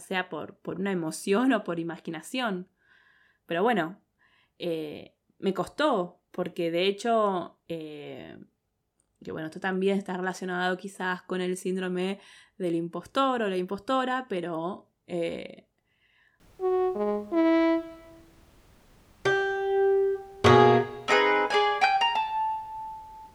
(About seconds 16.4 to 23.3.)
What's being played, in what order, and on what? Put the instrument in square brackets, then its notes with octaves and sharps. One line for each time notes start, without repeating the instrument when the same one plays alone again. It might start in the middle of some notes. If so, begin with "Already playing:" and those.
[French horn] F#4
G#3
E4
[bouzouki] G4
[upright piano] B2 [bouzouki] A#3 G#4
[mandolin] C4 D#4 G#4 B4
G#4 D5 G#5
G5 G#5 G6
A#5
A5